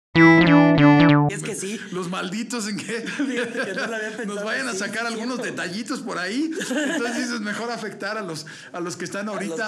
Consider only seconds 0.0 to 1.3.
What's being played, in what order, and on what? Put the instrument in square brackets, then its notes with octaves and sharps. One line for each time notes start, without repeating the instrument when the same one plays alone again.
[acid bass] E3 [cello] E4
[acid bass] F3
[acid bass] E3 [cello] D4
[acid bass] D3 [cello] D4
[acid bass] E3
D3